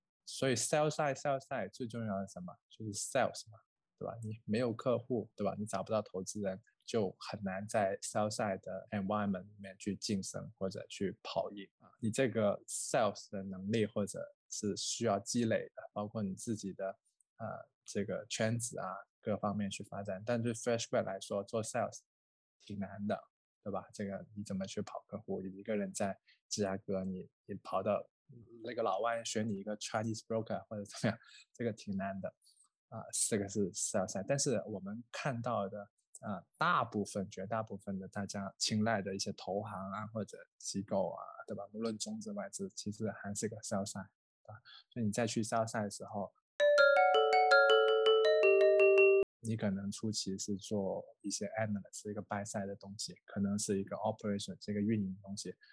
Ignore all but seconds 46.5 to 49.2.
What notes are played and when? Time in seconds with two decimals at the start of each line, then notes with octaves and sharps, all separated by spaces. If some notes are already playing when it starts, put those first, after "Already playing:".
46.60 D5
46.78 C#5 F6
46.97 F#5
47.14 A4
47.33 F#5
47.51 C#5 F6
47.70 A4
47.88 A4
48.06 A4
48.25 D#5
48.43 G4
48.61 D#5
48.80 G4
48.98 G4